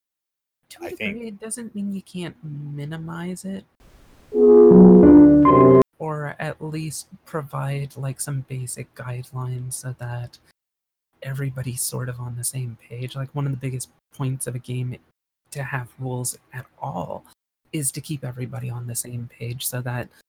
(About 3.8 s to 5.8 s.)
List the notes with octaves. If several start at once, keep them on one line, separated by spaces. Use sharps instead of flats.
B3 F4 G#4
F#3
D2 D4
F#2 C3 C6